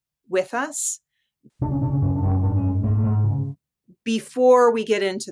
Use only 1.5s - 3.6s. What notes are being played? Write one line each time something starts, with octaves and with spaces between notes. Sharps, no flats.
C#3 D4
C#4
C#3 D4
C#4
F#2 C#4
D4
F#2
C#4
G#2 D4
C#4
G#2
G#2 A#3
A3
G#2
C#3